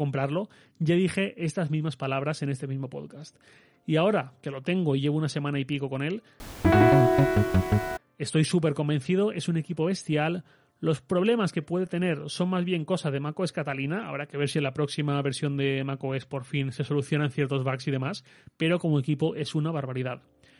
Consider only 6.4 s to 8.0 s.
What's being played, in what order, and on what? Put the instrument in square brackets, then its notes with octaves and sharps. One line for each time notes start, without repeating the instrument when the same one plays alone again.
[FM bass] F#2 [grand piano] E4
[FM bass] G#2 [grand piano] F#4
[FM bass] A#2 [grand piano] E4
[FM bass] C#3
B2
C#3
G#2
F#2
G#2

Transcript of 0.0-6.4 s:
comprarlo, ya dije estas mismas palabras en este mismo podcast. Y ahora que lo tengo y llevo una semana y pico con él,